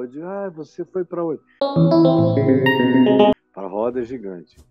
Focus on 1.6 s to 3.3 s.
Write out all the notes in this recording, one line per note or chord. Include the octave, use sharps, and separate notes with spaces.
C#4
E2
E4
C4
A1
C#3
C3
A#5
B2
C3
G#3
G#3